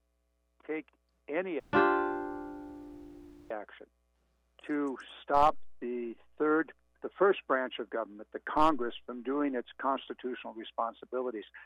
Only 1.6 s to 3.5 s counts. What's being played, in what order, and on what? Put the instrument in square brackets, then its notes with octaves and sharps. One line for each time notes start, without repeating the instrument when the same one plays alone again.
[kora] D4 F4 G4 C5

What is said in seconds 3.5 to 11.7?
action to stop the third, the first branch of government, the Congress, from doing its constitutional responsibilities.